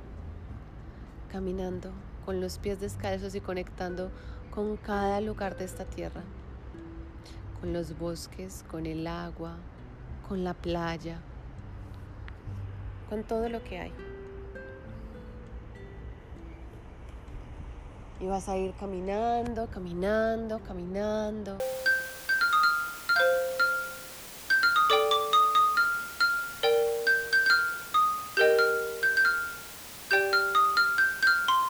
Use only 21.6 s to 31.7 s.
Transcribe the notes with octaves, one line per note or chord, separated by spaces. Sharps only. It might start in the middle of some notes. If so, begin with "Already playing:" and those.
Already playing: C5 G5
G6
G6
F6
D#6
F6
F6
C5 F5 G6
F6
G6
F6
D#6
A4 D5 G5 D6
D6
D#6
D#6
F6
F6
A#4 D5 G5
G6
G6
G6
F6
D#6
G4 A#4 D#5 G5 G6
F6
G6
G6
F6
G4 D5 G5 G6
F6
D#6
F6
G6
G6
F6
C6